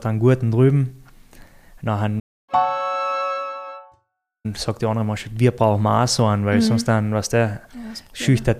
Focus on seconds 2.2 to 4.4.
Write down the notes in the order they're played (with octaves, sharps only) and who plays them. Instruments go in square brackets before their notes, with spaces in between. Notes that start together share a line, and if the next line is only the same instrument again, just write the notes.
[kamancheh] C#5 E6 [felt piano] F#5 A5 C#6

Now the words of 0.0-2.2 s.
einen guten drüben, nachher